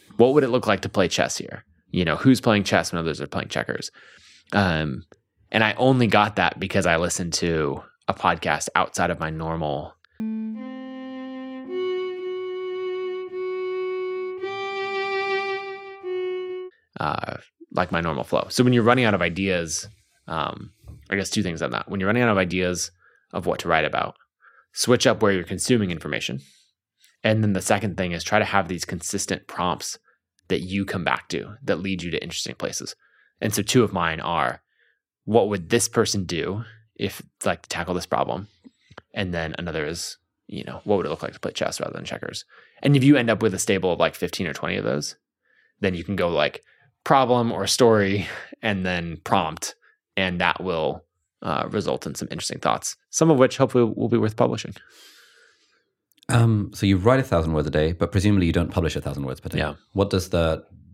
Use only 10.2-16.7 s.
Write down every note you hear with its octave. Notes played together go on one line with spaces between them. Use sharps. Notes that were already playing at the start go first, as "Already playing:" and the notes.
Already playing: A3
C4
F#4
F#4
F#4
G4
F#4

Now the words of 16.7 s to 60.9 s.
uh, like my normal flow. So when you're running out of ideas, um, I guess two things on that. When you're running out of ideas of what to write about, switch up where you're consuming information. And then the second thing is try to have these consistent prompts that you come back to that lead you to interesting places. And so two of mine are what would this person do if like to tackle this problem? And then another is, you know, what would it look like to play chess rather than checkers? And if you end up with a stable of like 15 or 20 of those, then you can go like problem or story and then prompt, and that will uh, result in some interesting thoughts, some of which hopefully will be worth publishing. Um, so you write a thousand words a day, but presumably you don't publish a thousand words per day. Yeah. What does the